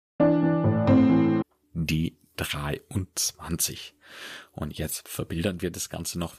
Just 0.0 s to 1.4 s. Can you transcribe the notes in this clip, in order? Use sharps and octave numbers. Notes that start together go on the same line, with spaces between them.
E3 D4
E3
A2
A2 C4
E3